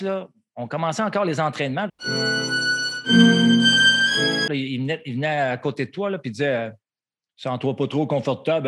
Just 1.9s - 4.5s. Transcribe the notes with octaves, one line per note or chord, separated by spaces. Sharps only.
C3 E3 A3 F#6
C3 F3 A#3 G6
G6
C#3 E3 A3 G#6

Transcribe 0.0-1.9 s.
là, on commençait encore les entraînements.